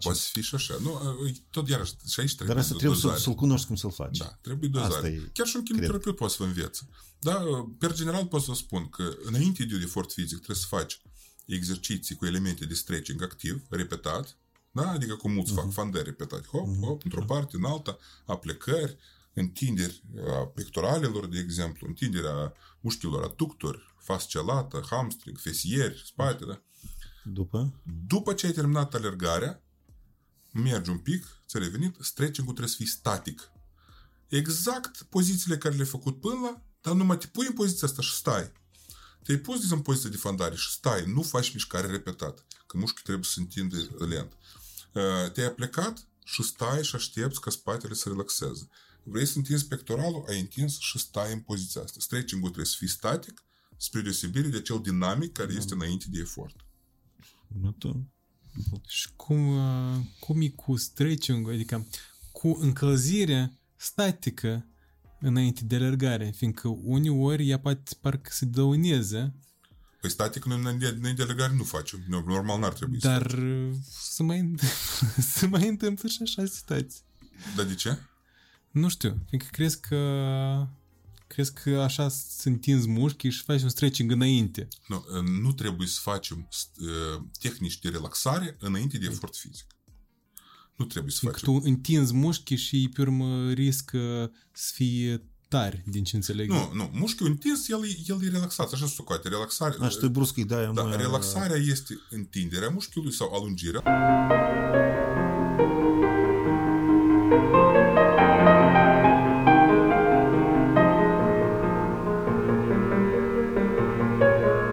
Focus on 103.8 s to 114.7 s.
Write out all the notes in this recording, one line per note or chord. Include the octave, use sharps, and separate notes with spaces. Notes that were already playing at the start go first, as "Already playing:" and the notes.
C3 F5
C3
A#3 D#5
C3
C3 C#5
C3
F3
C3
D#3 A#4
G#2
G#2 G4
G#2
D#3
G#2
G#2
G#2
C3 A#4
F3 C5
A#3 C#5
A#3 D#5
F2 G5
F3
D#5
C3
G5
C3
C3 G#5
C3
D#3 G5
G#3
D#3 F5
C3
D#3
C3
F3 D#5
G#3
A#2
A#2
F3
F3
G#3
A#2
A#2
G3
G3
A#3
A#3
G3
A#2
A#2
A#2 C#5
G#3